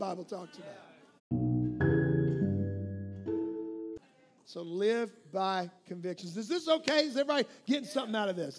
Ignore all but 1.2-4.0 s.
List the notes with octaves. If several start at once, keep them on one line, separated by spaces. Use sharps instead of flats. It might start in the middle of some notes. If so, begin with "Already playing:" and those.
B1
E2 C#3 E3 G4 G#6
G2
E4 A4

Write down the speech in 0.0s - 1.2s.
Bible talks about.